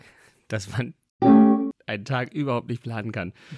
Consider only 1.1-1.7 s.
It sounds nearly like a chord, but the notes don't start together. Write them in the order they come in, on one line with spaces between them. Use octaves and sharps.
G4 C#4 A3